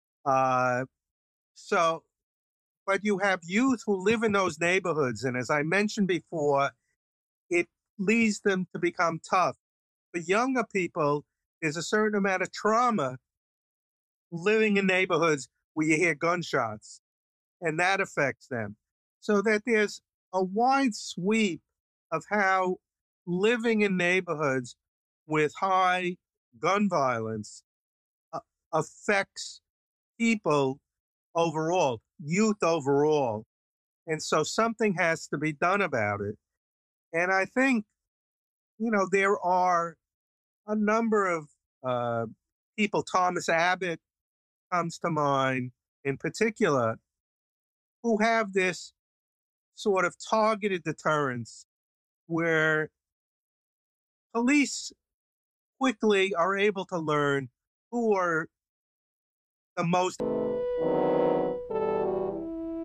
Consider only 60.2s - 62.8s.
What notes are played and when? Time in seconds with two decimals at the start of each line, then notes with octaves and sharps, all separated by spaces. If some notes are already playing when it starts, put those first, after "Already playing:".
Already playing: C3 D#3 A3 C4 B4
60.77 E2 D#3 F#3 C4
61.70 E2 B2 G3 A4
62.01 F#4
62.32 E4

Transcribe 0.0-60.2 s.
Uh, so, but you have youth who live in those neighborhoods. And as I mentioned before, it leads them to become tough. For younger people, there's a certain amount of trauma living in neighborhoods where you hear gunshots, and that affects them. So that there's a wide sweep of how living in neighborhoods with high gun violence uh, affects people overall, youth overall. And so something has to be done about it. And I think, you know, there are a number of uh, people, Thomas Abt comes to mind in particular, who have this sort of targeted deterrence where police quickly are able to learn who are the most